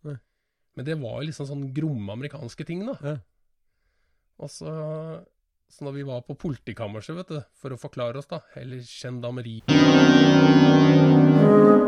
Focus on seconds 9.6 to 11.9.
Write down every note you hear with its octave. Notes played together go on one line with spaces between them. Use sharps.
F#2 D#3 B3 C4 D4
G#3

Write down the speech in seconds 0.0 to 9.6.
Nei. Men det var jo liksom sånn gromme amerikanske ting, da. Ja. Og så, så når vi var på politikammerset, vet du, for å forklare oss, da, eller gendarmeri,